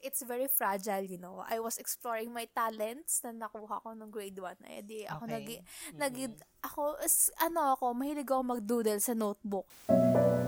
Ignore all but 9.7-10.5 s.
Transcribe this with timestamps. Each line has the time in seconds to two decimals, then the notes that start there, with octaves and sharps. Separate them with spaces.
9.89 B2 F#3 B3 C#5 E5
10.15 B4 D5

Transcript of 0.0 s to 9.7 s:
it's very fragile, you know. I was exploring my talents na nakuha ko nung grade 1. Eh, di ako Okay. nag, nag, ako, is, ano ako, mahilig ako mag-doodle sa notebook